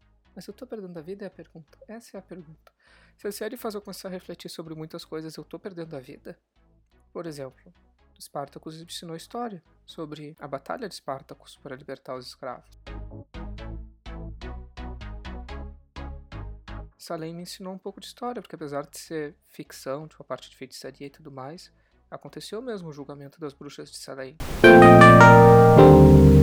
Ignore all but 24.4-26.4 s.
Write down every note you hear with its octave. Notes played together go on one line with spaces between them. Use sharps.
A#2 F3 A3 C4 G5
D#5
D5
A#4
D#2 D3 G3 C4